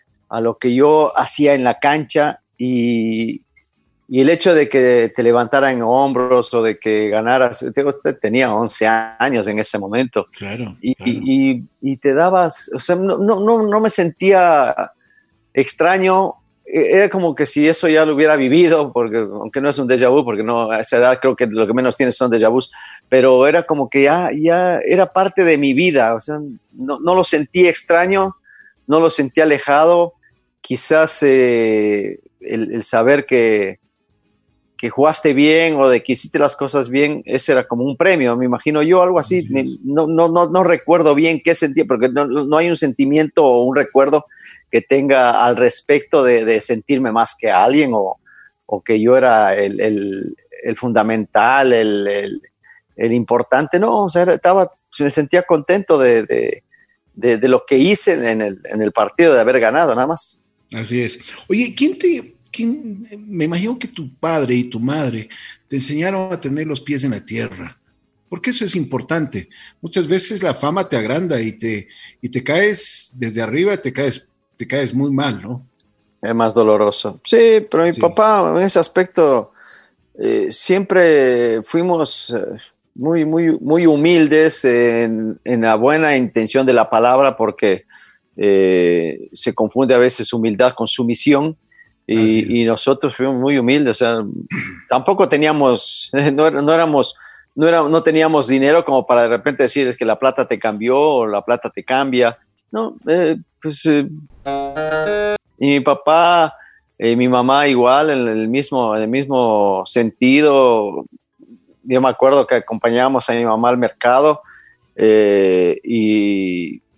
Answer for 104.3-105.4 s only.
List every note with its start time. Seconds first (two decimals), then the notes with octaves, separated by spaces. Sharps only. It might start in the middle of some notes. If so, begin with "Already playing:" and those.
104.46 C#3
104.76 D#3
104.91 D#3
105.06 G#3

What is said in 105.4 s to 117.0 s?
y mi papá y eh, mi mamá igual en el mismo, en el mismo sentido. Yo me acuerdo que acompañábamos a mi mamá al mercado eh, y